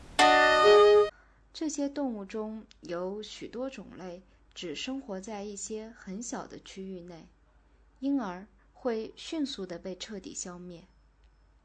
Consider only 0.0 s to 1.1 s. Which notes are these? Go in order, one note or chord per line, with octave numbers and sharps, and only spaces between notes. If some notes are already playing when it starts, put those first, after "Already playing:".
D4 F#4 D#5
G#4